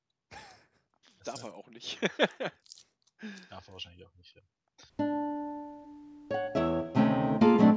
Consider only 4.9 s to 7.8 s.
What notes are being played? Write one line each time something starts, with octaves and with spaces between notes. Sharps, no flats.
D4
C#5 F#5
E2 E4 C#5 E5
D2 C3 D#3 A3 C#4 G5
A#3 F4 G#4 A4
B2 F#3 G3 A3 C4 D4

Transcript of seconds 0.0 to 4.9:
Darf er auch nicht. Darf er wahrscheinlich auch nicht, ja.